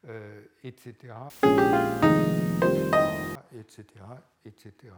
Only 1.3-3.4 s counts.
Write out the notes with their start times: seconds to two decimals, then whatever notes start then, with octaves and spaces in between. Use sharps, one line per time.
1.43 A#1 A#2 G#3 C#4 G#4
1.58 G4
1.73 F4
2.02 F1 F2 D#3 G#3 D#4
2.62 D#3 G3 C4 F4 A#4 C5
2.93 D#5